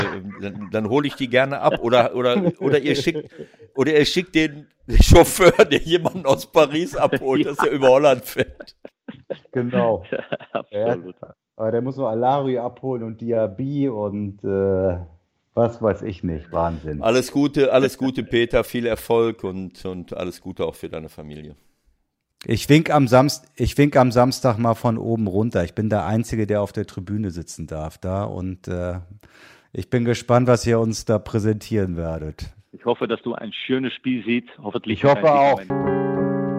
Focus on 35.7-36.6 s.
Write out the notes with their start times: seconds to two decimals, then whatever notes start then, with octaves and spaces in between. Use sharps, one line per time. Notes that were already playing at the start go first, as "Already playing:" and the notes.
Already playing: C#3 G3 C#4 G4
35.84 C#3 G3 C#4 G4
36.17 C#3 G3 C#4 G4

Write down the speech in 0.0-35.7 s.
dann, dann hole ich die gerne ab. Oder, oder, oder ihr schickt, oder ihr schickt den Chauffeur, der jemanden aus Paris abholt, ja. dass er über Holland fährt. Genau. Absolut. Ja. Aber der muss nur Alari abholen und Diaby und äh, was weiß ich nicht. Wahnsinn. Alles Gute, alles Gute, Peter. Viel Erfolg und, und alles Gute auch für deine Familie. Ich wink, am Samst ich wink am Samstag mal von oben runter. Ich bin der Einzige, der auf der Tribüne sitzen darf da. Und äh, ich bin gespannt, was ihr uns da präsentieren werdet. Ich hoffe, dass du ein schönes Spiel siehst. Hoffentlich. Ich hoffe auch.